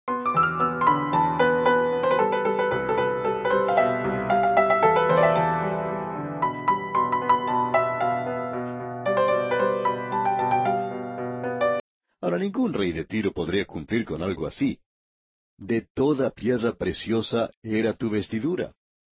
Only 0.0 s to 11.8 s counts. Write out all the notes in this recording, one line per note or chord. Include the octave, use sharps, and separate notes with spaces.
B3 C6
D6
E2 E6
F6
B3 E6
C6
D3 B5
E2 A5
B3 B4
B3 B4
B3
C5
B4
G3 A4
B4
G3 A4
B4
C2 B4
A4
C2 B4
G3 A4
B4
G3 C5
F5
B2 E5
C2
G3 F5
F5
G3 E5
E5
E2 A4
B4
E2 C5
D5
E5
E2 A5
G3
G3
D3
B2 B5
G3 B5
B2 C6
B5
B3
B5
B2 A5
B2 E5
B2 F5
B3
B2
B2
G3 D5
C5
B2 D5
B4
G3 C5
B2 B5
G3 A5
G5
B2 A5
G5
G3 F5
B2
B2
B3
D5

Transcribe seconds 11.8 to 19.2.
Ahora ningún rey de Tiro podría cumplir con algo así. De toda piedra preciosa era tu vestidura.